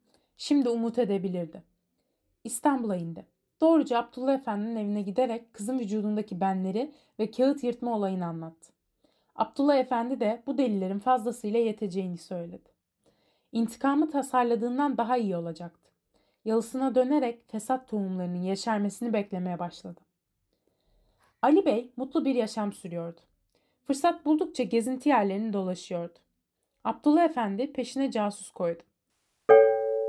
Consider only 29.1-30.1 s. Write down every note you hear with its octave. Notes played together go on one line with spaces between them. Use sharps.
A4 C#5 G5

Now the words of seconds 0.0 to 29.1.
Şimdi umut edebilirdi. İstanbul'a indi. Doğruca Abdullah Efendi'nin evine giderek kızın vücudundaki benleri ve kağıt yırtma olayını anlattı. Abdullah Efendi de bu delillerin fazlasıyla yeteceğini söyledi. İntikamı tasarladığından daha iyi olacaktı. Yalısına dönerek fesat tohumlarının yeşermesini beklemeye başladı. Ali Bey mutlu bir yaşam sürüyordu. Fırsat buldukça gezinti yerlerini dolaşıyordu. Abdullah Efendi peşine casus koydu.